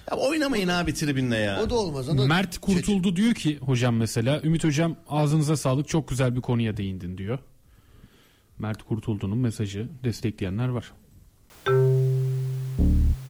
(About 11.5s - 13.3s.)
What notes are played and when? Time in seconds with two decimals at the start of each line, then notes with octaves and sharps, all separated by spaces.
11.66 C3 G4
12.79 D1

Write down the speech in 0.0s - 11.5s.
ya oynamayın abi tribünle ya. O da olmaz. Ona Mert Kurtuldu diyor ki hocam mesela Ümit hocam ağzınıza sağlık çok güzel bir konuya değindin diyor. Mert Kurtuldu'nun mesajı destekleyenler var.